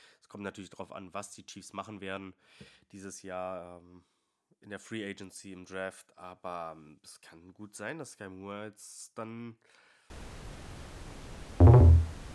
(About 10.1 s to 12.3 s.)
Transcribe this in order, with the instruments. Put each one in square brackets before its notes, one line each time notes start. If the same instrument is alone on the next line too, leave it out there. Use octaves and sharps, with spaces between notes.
[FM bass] F2
A#2
B2
E2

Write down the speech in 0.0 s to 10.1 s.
Es kommt natürlich darauf an, was die Chiefs machen werden dieses Jahr ähm, in der Free Agency im Draft. Aber ähm, es kann gut sein, dass Sky Moore jetzt dann